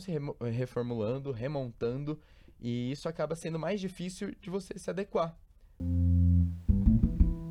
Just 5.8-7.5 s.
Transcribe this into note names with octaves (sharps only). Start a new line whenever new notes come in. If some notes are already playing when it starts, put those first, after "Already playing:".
Already playing: F2
G2
A2
E3
E3